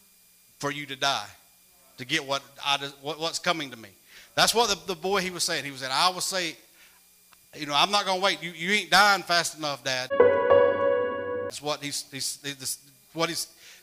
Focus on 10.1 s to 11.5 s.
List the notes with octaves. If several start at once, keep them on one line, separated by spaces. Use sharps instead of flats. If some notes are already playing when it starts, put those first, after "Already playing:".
Already playing: C#5
B4
C#5